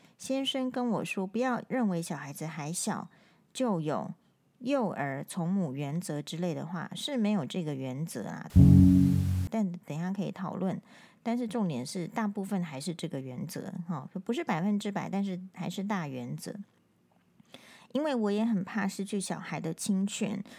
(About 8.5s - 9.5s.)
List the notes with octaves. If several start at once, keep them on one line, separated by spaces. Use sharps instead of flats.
F#2 C#3